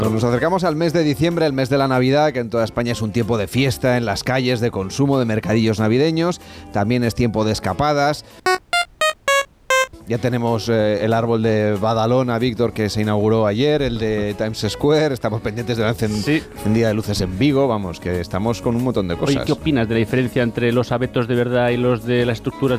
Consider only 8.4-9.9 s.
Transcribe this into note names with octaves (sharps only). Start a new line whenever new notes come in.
F#4
F5
D#5
C#5
C5